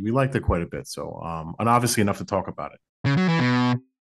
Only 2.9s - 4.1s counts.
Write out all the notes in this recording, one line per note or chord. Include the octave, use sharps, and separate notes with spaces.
C#3
F#3
E3
B2